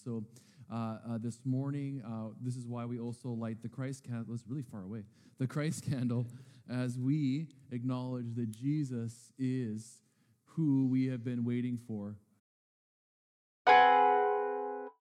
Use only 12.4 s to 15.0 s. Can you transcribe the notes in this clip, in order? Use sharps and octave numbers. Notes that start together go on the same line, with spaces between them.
C4 G#4 B4 F#5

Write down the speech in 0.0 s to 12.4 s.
So uh, uh, this morning, uh, this is why we also light the Christ candle. It's really far away. The Christ candle, as we acknowledge that Jesus is who we have been waiting for.